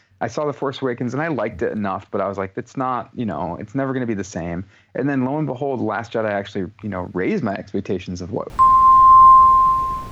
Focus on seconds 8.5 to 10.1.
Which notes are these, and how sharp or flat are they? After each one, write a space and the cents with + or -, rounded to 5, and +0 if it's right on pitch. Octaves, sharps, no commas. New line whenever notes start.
C6 +5